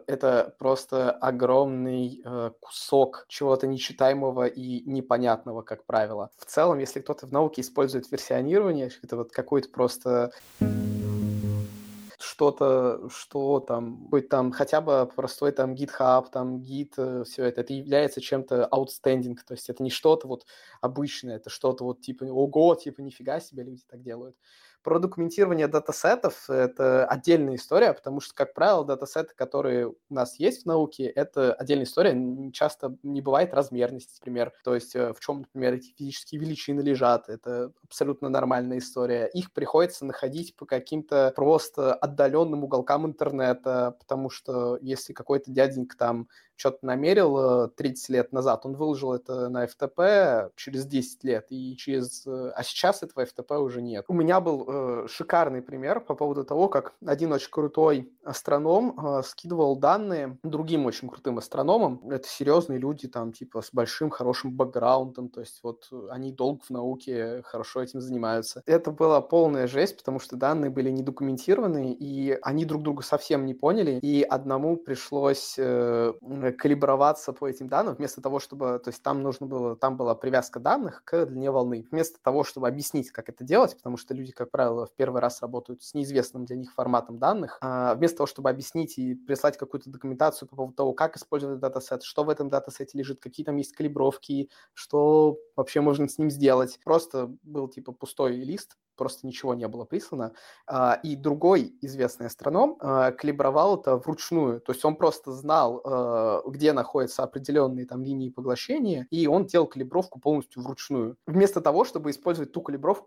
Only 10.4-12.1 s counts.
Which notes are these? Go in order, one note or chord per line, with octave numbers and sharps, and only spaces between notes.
G#2 G#3 B3
G#2
G#2
G#2
G#2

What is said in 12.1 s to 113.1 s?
что-то, что там, будет там хотя бы простой там GitHub, там Git, э, все это, это является чем-то outstanding, то есть это не что что-то вот обычное, это что-то вот типа ого, типа нифига себе люди так делают. Про документирование датасетов– это отдельная история, потому что, как правило, датасеты, которые у нас есть в науке, это отдельная история. Часто не бывает размерности, например. То есть э, в чем, например, эти физические величины лежат. Это абсолютно нормальная история. Их приходится находить по каким-то просто отдаленным уголкам интернета, потому что если какой-то дяденька там что-то намерил 30 э, лет назад, он выложил это на FTP через 10 лет, и через... Э, а сейчас этого FTP уже нет. У меня был э, шикарный пример по поводу того, как один очень крутой астроном э, скидывал данные другим очень крутым астрономам. Это серьезные люди, там, типа, с большим, хорошим бэкграундом, то есть вот они долго в науке, хорошо этим занимаются. Это была полная жесть, потому что данные были не документированы, и они друг друга совсем не поняли, и одному пришлось э, калиброваться по этим данным, вместо того, чтобы, то есть там нужно было, там там была привязка данных к длине волны. Вместо того, чтобы объяснить, как это делать, потому что люди, как правило, в первый раз работают с неизвестным для них форматом данных, а вместо того, чтобы объяснить и прислать какую-то документацию по поводу того, как использовать датасет, что в этом датасете лежит, какие там есть калибровки, что вообще можно с ним сделать. Просто был типа пустой лист, просто ничего не было прислано. А, и другой известный астроном а, калибровал это вручную. То есть он просто знал, а, где находятся определенные там линии поглощения, и он делал калибровку полностью вручную. Вместо того, чтобы использовать ту калибровку,